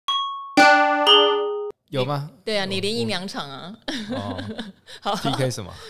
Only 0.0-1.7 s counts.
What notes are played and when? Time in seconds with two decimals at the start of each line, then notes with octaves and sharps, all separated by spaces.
0.08 C#6
0.57 D4 G5 F#6
1.07 G#4 A#5 G7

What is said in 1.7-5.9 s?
有吗？对啊，你连赢两场啊！哦，好，PK 什么？